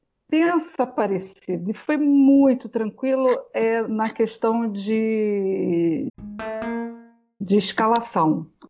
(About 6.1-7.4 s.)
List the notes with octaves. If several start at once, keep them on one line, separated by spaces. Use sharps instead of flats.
G#3
A3
A#3